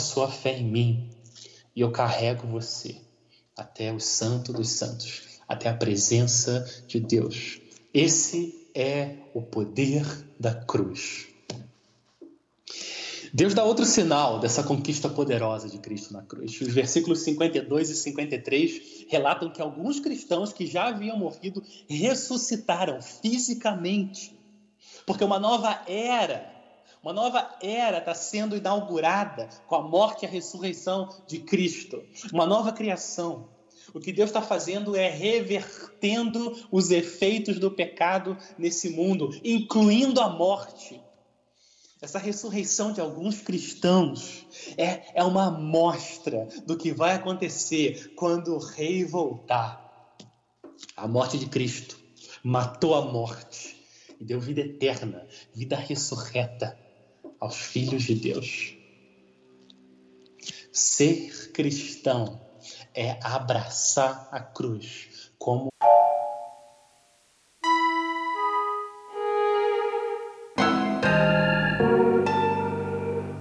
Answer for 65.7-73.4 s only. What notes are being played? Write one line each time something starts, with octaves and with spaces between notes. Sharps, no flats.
D5 F5 F#5 G#5 A5
E4 B5
G#4
G#4 A#4
E3 G#3 C4 E4 F#5 C6
A1 D#3 G3 C5 D#5 G#5 A5 F6
G2 D3 A3 A#3 F#4 A#4
A#4 A5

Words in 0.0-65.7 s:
a sua fé em mim. E eu carrego você até o Santo dos Santos, até a presença de Deus. Esse é o poder da cruz. Deus dá outro sinal dessa conquista poderosa de Cristo na cruz. Os versículos 52 e 53 relatam que alguns cristãos que já haviam morrido ressuscitaram fisicamente, porque uma nova era, uma nova era está sendo inaugurada com a morte e a ressurreição de Cristo, uma nova criação. O que Deus está fazendo é revertendo os efeitos do pecado nesse mundo, incluindo a morte essa ressurreição de alguns cristãos é, é uma amostra do que vai acontecer quando o rei voltar. A morte de Cristo matou a morte e deu vida eterna, vida ressurreta aos filhos de Deus. Ser cristão é abraçar a cruz como